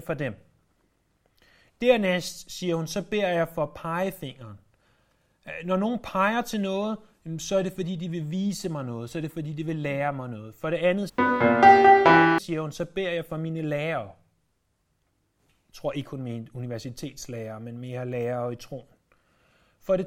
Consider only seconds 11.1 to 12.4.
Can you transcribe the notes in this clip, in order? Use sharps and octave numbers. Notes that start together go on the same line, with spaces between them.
B3
A#2
G4
G4
E3